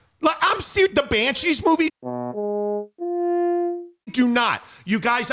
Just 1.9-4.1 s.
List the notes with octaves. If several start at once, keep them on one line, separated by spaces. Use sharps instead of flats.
B2
G#3
F4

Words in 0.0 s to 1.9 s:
Like, I'm serious. The Banshees movie.